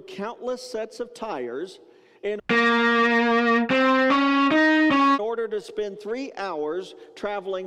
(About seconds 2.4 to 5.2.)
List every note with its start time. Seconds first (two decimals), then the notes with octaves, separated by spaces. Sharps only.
2.51 A#3
3.71 C4
4.10 C#4
4.51 D#4
4.91 C#4